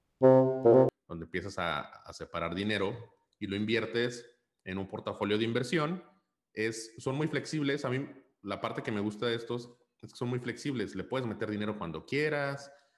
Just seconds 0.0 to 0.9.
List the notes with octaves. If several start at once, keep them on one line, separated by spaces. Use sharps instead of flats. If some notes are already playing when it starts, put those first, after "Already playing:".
C3
A#2
C3